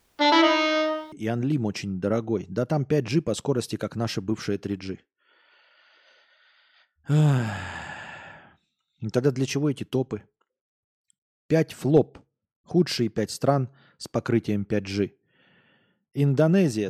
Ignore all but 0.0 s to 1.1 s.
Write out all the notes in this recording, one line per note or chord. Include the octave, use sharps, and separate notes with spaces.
D4
E4
D#4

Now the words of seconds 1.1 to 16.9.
и Unlim очень дорогой. Да там 5G по скорости, как наши бывшие 3G. Ах. И Тогда для чего эти топы? 5 флоп. Худшие 5 стран с покрытием 5G. Индонезия